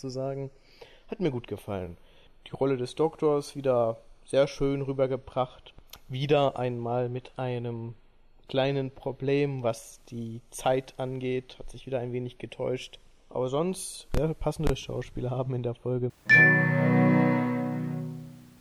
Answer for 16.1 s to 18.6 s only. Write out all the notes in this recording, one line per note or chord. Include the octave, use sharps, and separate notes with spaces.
B2 D#3 F#3 A6 D7